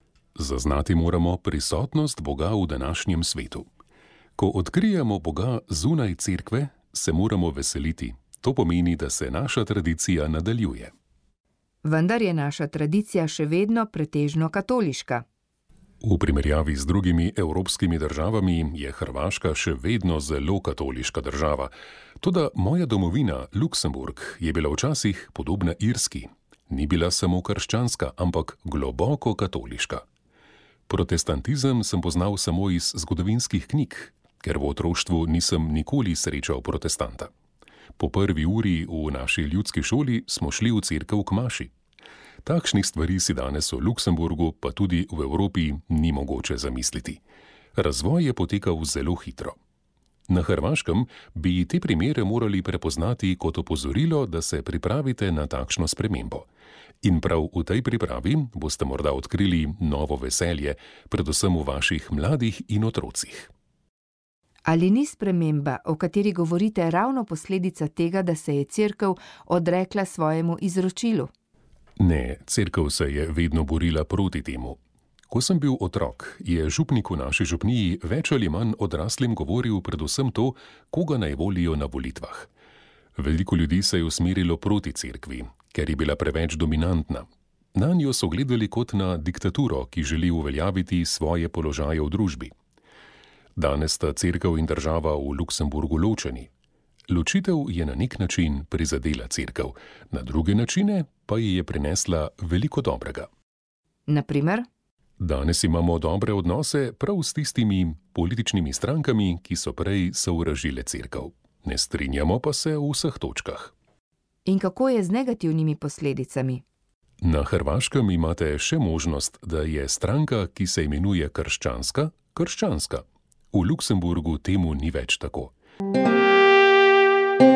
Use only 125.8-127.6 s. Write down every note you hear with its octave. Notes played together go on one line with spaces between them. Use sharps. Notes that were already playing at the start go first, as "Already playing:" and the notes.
Already playing: G3
C4
A#3 G4
C4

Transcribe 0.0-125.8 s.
Zaznati moramo prisotnost Boga v današnjem svetu. Ko odkrijemo Boga zunaj cerkve, se moramo veseliti. To pomeni, da se naša tradicija nadaljuje. Vendar je naša tradicija še vedno pretežno katoliška. V primerjavi z drugimi evropskimi državami je Hrvaška še vedno zelo katoliška država. Toda moja domovina, Luksemburg, je bila včasih podobna Irski. Ni bila samo krščanska, ampak globoko katoliška. Protestantizem sem poznal samo iz zgodovinskih knjig, ker v otroštvu nisem nikoli srečal protestanta. Po prvi uri v naši ljudski šoli smo šli v cerkev k maši. Takšnih stvari si danes v Luksemburgu, pa tudi v Evropi, ni mogoče zamisliti. Razvoj je potekal zelo hitro. Na Hrvaškem bi te primere morali prepoznati kot opozorilo, da se pripravite na takšno spremembo. In prav v tej pripravi boste morda odkrili novo veselje, predvsem v vaših mladih in otrocih. Ali ni sprememba, o kateri govorite, ravno posledica tega, da se je crkva odrekla svojemu izročilu? Ne, crkva se je vedno borila proti temu. Ko sem bil otrok, je župnik v naši župniji več ali manj odraslim govoril predvsem to, koga naj volijo na volitvah. Veliko ljudi se je usmerilo proti cerkvi, ker je bila preveč dominantna. Na njo so gledali kot na diktaturo, ki želi uveljaviti svoje položaje v družbi. Danes sta cerkev in država v Luksemburgu ločeni, Ločitev je na nek način prizadela crkv, na druge načine pa ji je prinesla veliko dobrega. Naprimer? Danes imamo dobre odnose prav s tistimi političnimi strankami, ki so prej sovražile crkv. Ne strinjamo pa se v vseh točkah. In kako je z negativnimi posledicami? Na Hrvaškem imate še možnost, da je stranka, ki se imenuje krščanska, krščanska. V Luksemburgu temu ni več tako.